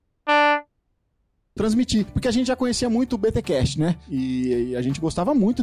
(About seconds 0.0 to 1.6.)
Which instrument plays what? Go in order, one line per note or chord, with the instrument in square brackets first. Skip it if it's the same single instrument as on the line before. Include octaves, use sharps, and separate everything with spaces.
[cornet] D4